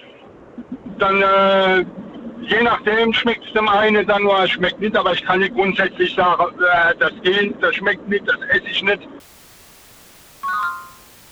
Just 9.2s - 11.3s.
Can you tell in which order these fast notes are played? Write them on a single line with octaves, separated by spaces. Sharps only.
C#6 F#6 D#6 C6 F6